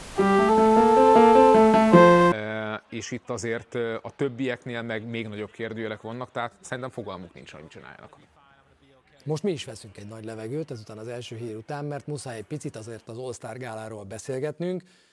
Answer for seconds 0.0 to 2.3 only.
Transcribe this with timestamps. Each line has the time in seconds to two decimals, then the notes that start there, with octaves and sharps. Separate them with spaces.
0.19 G3 G4
0.38 A3
0.49 A4
0.58 A3
0.76 A#3
0.97 C4
1.16 A#3
1.35 C4
1.54 A3
1.74 A3
1.93 F3 C5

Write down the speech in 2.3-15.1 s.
és itt azért a többieknél meg még nagyobb kérdőjelek vannak, tehát szerintem fogalmuk nincs, hogy csináljanak. Most mi is veszünk egy nagy levegőt, ezután az első hír után, mert muszáj egy picit azért az All-Star gáláról beszélgetnünk,